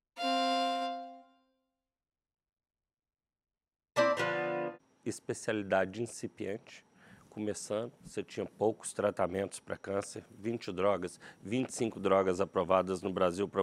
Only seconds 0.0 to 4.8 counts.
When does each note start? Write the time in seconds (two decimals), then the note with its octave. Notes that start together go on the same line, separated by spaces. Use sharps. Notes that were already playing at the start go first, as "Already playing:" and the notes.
0.18 C4 F5
3.96 C4 E4 D5 A5
4.17 D3 F3 B3 C4